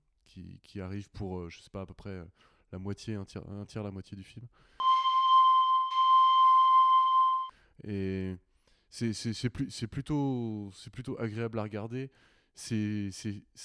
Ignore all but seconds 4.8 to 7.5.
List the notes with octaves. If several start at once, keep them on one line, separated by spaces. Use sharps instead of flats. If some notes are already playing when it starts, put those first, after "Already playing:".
Already playing: C6
C6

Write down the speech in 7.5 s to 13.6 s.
Et c'est plutôt, c'est plutôt agréable à regarder. C'est